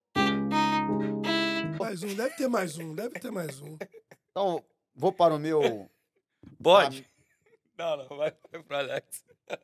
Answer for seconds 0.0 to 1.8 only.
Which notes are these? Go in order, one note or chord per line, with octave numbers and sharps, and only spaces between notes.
C#2 C#3 G#3 C#4 G4
D#4
C#3 G#3 D#4 G4
E4
D#3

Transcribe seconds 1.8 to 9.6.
Mais um, deve ter mais um, deve ter mais um. Então, vou para o meu. Pode? Não, não, vai para Alex.